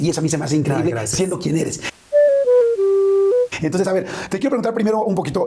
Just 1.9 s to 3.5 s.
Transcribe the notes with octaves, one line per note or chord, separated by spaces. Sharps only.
D5
C#5
B4
A#4
G4
B4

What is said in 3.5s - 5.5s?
Entonces, a ver, te quiero preguntar primero un poquito.